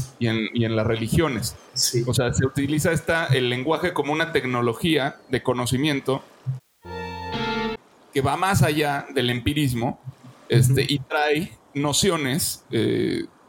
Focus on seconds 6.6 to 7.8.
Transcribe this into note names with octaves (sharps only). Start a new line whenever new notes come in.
F2 A#4 A5
D1 C3 A3 A#3 A4